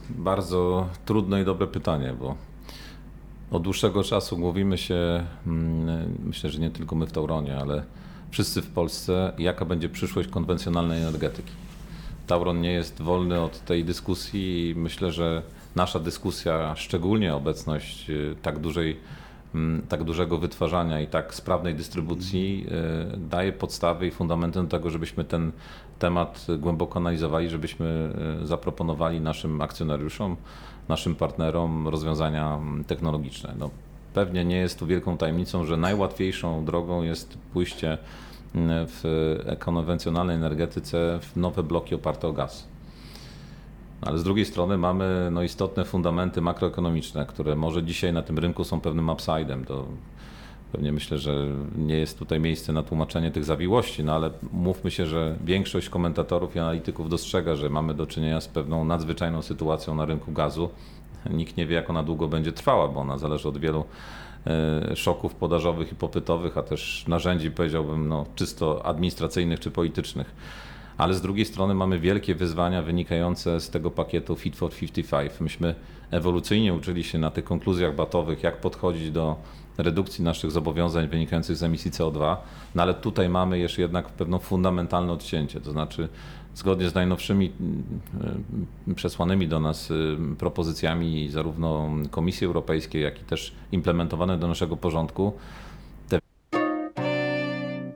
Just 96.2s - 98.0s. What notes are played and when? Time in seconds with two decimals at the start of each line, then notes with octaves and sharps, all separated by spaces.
96.53 D#4 F4 C#5
96.97 C3 F#3 D4 D5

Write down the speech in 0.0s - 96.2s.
bardzo trudne i dobre pytanie, bo od dłuższego czasu mówimy się, mm, myślę, że nie tylko my w Tauronie, ale wszyscy w Polsce, jaka będzie przyszłość konwencjonalnej energetyki. Tauron nie jest wolny od tej dyskusji i myślę, że nasza dyskusja, szczególnie obecność y, tak dużej mm, tak dużego wytwarzania i tak sprawnej dystrybucji y, daje podstawy i fundamenty do tego, żebyśmy ten temat głęboko analizowali, żebyśmy y, zaproponowali naszym akcjonariuszom, naszym partnerom rozwiązania mm, technologiczne. No, pewnie nie jest tu wielką tajemnicą, że najłatwiejszą drogą jest pójście w konwencjonalnej energetyce w nowe bloki oparte o gaz. Ale z drugiej strony mamy no, istotne fundamenty makroekonomiczne, które może dzisiaj na tym rynku są pewnym upsidem. To pewnie myślę, że nie jest tutaj miejsce na tłumaczenie tych zawiłości, no ale mówmy się, że większość komentatorów i analityków dostrzega, że mamy do czynienia z pewną nadzwyczajną sytuacją na rynku gazu. Nikt nie wie, jak ona długo będzie trwała, bo ona zależy od wielu e, szoków podażowych i popytowych, a też narzędzi, powiedziałbym, no, czysto administracyjnych czy politycznych ale z drugiej strony mamy wielkie wyzwania wynikające z tego pakietu Fit for 55. Myśmy ewolucyjnie uczyli się na tych konkluzjach batowych, jak podchodzić do redukcji naszych zobowiązań wynikających z emisji CO2, no ale tutaj mamy jeszcze jednak pewną fundamentalne odcięcie, to znaczy zgodnie z najnowszymi mm, przesłanymi do nas y, propozycjami zarówno Komisji Europejskiej, jak i też implementowane do naszego porządku, te